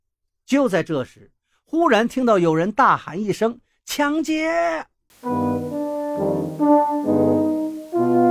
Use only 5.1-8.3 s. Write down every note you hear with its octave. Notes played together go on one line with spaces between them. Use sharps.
G2 D#3 B3 B4
D4
F2 D#3 G3
D4
G2 D3 G#3 B3 D#4
B2 B3 F4